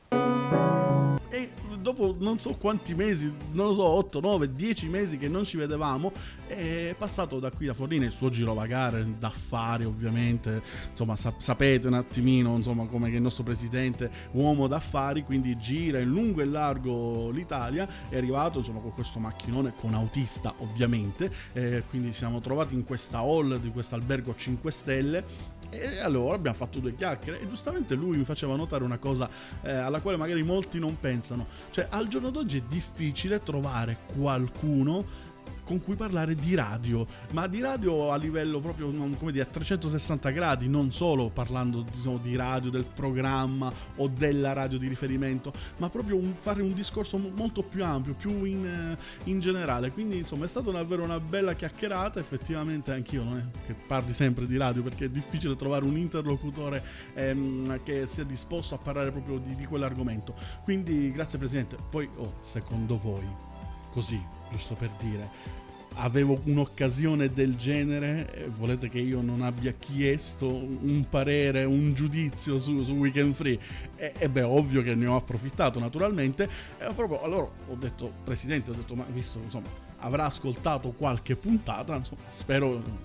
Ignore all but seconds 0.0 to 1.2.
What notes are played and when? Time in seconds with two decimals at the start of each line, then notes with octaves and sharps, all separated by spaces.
0.12 C#3 B3
0.51 E3 G3 C#4
0.89 C#3